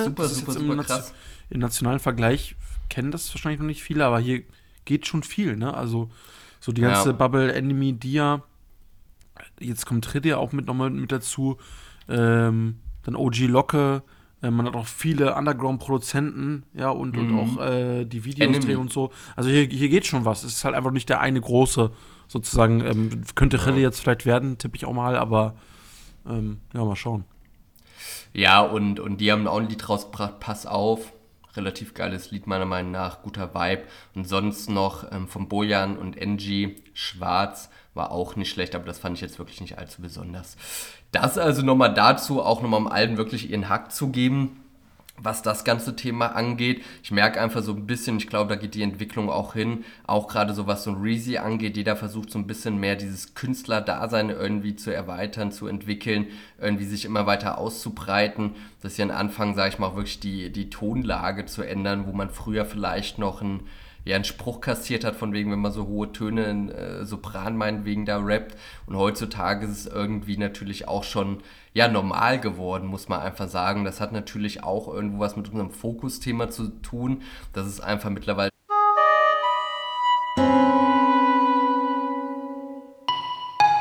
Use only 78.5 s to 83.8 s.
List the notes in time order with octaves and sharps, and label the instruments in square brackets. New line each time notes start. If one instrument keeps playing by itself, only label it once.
[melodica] G#4
D5 D#5
B5
[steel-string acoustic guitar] C4 C#4 [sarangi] B4
[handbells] B5
G#5